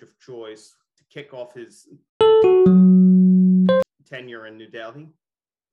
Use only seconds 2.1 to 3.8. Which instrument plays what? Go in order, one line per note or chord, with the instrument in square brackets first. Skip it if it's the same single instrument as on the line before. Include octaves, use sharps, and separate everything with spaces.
[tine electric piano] A4
F#4
F#3
C5